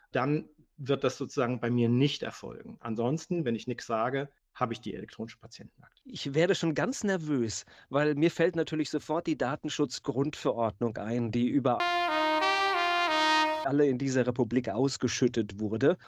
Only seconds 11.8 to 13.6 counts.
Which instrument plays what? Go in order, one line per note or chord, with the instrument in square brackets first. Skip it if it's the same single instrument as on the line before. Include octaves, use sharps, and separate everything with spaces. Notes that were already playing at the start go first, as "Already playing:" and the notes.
Already playing: [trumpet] F4
D#4
G4
F4
D#4